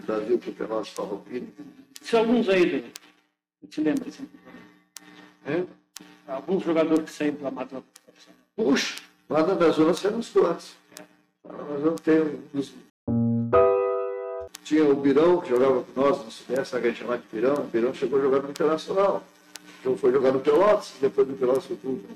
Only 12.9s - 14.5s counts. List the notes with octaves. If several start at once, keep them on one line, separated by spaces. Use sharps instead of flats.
A#2
G4 B4 E5 D#6